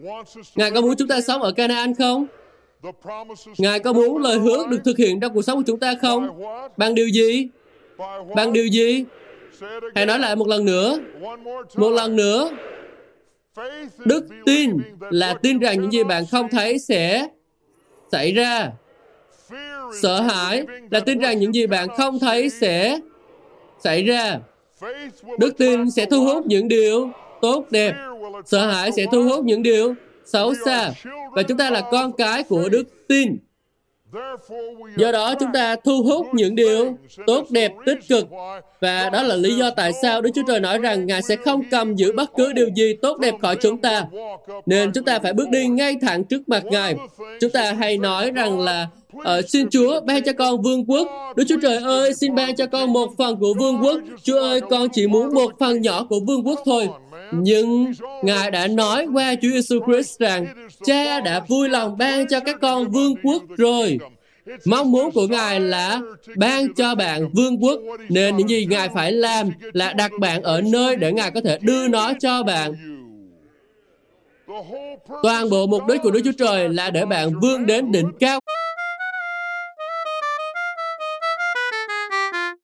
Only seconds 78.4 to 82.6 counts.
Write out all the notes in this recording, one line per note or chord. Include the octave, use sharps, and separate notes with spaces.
D#5
E5
F5
F#5
F#5
F5
D#5
E5
D#5
D5
D#5
F5
E5
D#5
E5
F5
B4
A4
G#4
G4
F4